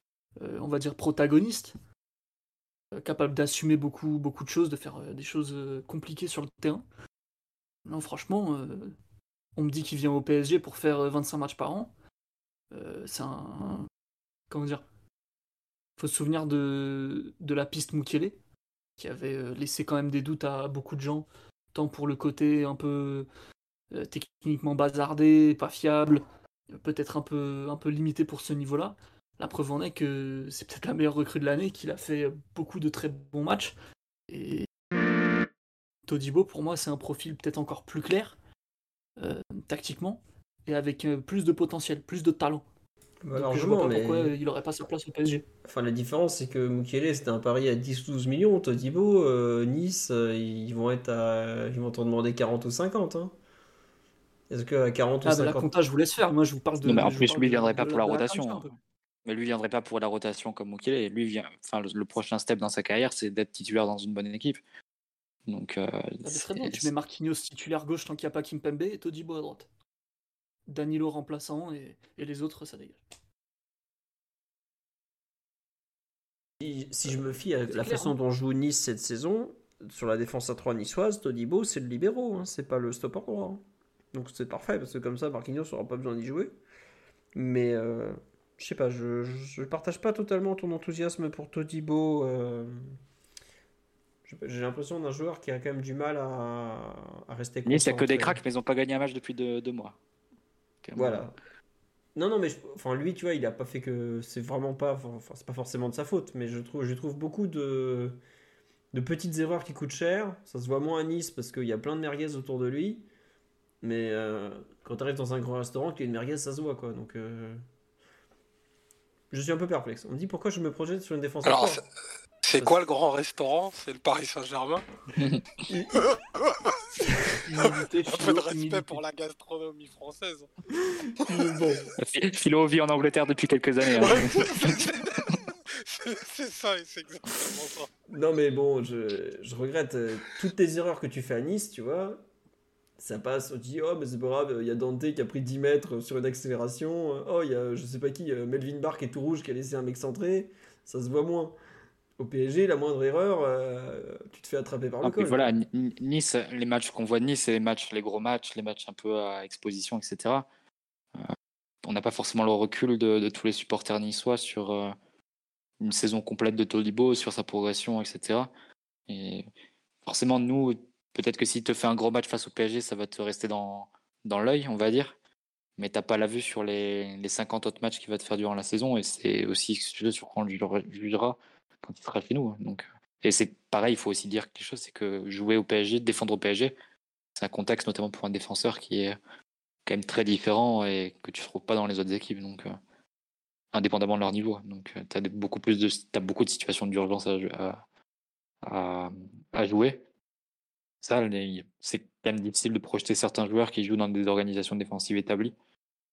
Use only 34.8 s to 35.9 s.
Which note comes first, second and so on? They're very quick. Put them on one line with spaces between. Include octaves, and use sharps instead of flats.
F3 A#3 D4 A3